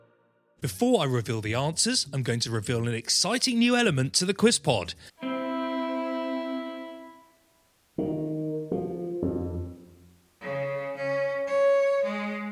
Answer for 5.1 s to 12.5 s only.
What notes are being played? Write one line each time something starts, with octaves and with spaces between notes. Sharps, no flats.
C4 E4
D#3
F3
F2
C#3
C#4
C#5
G#3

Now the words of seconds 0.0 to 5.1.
Before I reveal the answers, I'm going to reveal an exciting new element to the quiz pod